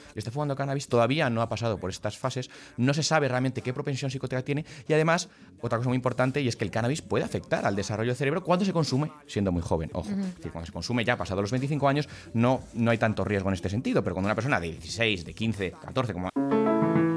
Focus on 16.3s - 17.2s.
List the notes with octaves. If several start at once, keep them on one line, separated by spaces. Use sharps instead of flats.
C#3
A3
E4
E3
E3